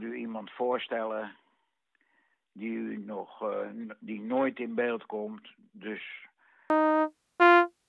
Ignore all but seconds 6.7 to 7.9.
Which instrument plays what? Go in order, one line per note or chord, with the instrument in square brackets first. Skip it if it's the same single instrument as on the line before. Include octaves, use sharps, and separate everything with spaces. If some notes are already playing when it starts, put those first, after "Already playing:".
Already playing: [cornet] D#4
F4